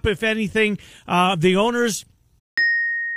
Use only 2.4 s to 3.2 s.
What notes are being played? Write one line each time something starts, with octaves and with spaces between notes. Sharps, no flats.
A#6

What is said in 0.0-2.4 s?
If anything, uh, the owners.